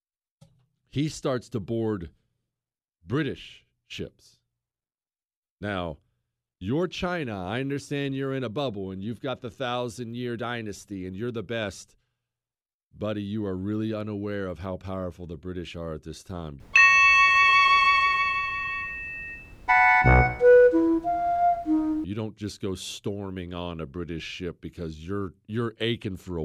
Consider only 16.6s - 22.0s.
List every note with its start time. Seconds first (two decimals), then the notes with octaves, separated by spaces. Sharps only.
16.76 C#6 A#6 E7
19.69 F#5 A5 B5
20.04 B1 F#5
20.41 B4
20.72 E4
21.04 F5
21.66 D#4